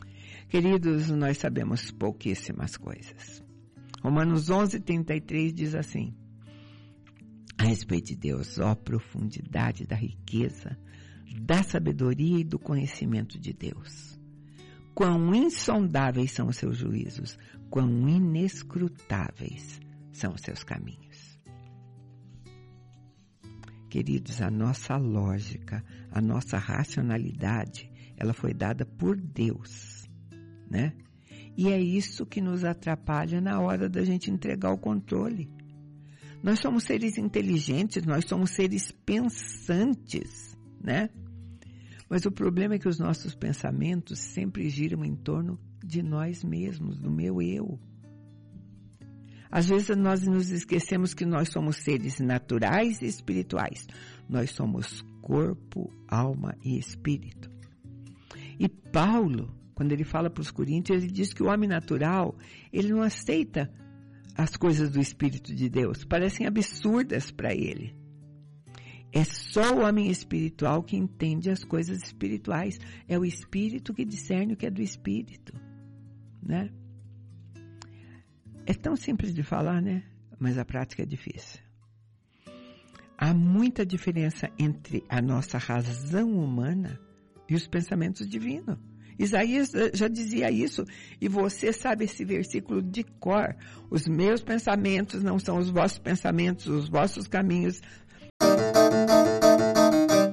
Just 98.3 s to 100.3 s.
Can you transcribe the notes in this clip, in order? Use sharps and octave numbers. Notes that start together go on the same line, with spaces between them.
G3 A#3 D#4
A2
A3 C4 D#4
A2
A3 C4 D#4
A2
A3 C4 D#4
A2
A3 C4 D#4
D#3
G3 C4 D#4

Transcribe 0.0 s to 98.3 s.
Queridos, nós sabemos pouquíssimas coisas. Romanos 11, 33 diz assim, a respeito de Deus, ó profundidade da riqueza, da sabedoria e do conhecimento de Deus. Quão insondáveis são os seus juízos, quão inescrutáveis são os seus caminhos. Queridos, a nossa lógica, a nossa racionalidade, ela foi dada por Deus né? E é isso que nos atrapalha na hora da gente entregar o controle. Nós somos seres inteligentes, nós somos seres pensantes, né? Mas o problema é que os nossos pensamentos sempre giram em torno de nós mesmos, do meu eu. Às vezes nós nos esquecemos que nós somos seres naturais e espirituais. Nós somos corpo, alma e espírito. E Paulo, quando ele fala para os coríntios, ele diz que o homem natural, ele não aceita as coisas do Espírito de Deus. Parecem absurdas para ele. É só o homem espiritual que entende as coisas espirituais. É o Espírito que discerne o que é do Espírito. Né? É tão simples de falar, né? Mas a prática é difícil. Há muita diferença entre a nossa razão humana e os pensamentos divinos. Isaías eh, já dizia isso, e você sabe esse versículo de cor. Os meus pensamentos não são os vossos pensamentos, os vossos caminhos